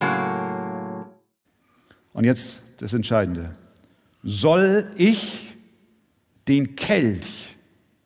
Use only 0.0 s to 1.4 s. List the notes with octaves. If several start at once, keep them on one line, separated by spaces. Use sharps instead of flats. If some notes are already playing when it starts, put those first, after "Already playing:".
A2 C#3 F#3 G#3 A#3